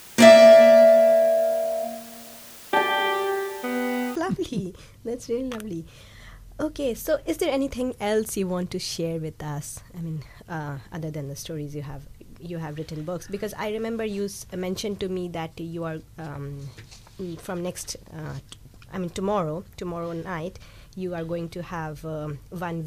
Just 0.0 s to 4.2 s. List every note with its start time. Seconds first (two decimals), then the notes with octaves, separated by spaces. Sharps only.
0.18 A#3 D5 E5
2.73 G4 G5 A5
3.64 B3